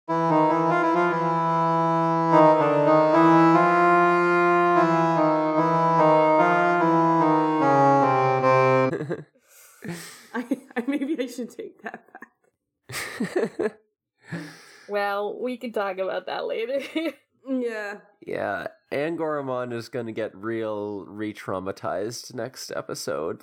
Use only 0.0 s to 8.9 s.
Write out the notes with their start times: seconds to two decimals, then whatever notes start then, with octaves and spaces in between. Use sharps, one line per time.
0.09 E3 E4
0.29 D#3 D#4
0.49 E3 E4
0.70 F4
0.82 E4
0.95 F3 F4
1.10 E3 E4
2.32 D#3 D#4
2.59 D3 D4
2.86 D#3 D#4
3.13 E3 E4
3.54 F3 F4
4.76 E3 E4
5.16 D#3 D#4
5.57 E3 E4
5.98 D#3 D#4
6.38 F3 F4
6.80 E3 E4
7.20 D#3 D#4
7.61 C#3 C#4
8.01 C3 C4
8.42 C3 C4